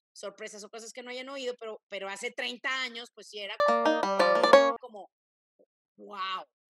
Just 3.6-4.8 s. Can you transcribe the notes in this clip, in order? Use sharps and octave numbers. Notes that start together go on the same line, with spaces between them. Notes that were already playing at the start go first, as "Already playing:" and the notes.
Already playing: D5
A#3
D#4
G3
F3 D5
A#3
D5
C#4 C#5